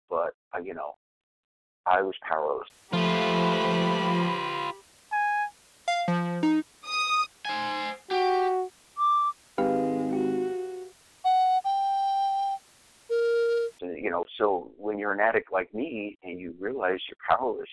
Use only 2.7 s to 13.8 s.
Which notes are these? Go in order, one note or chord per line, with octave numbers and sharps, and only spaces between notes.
F3 A3 F4 G4 B4 B5
G#5
F5
F3
D#4
D#6
C5 G#5
F#4 G4
D6
G#1 G#3 G4 B4 F5
F#4 G4
F#5
G5
A#4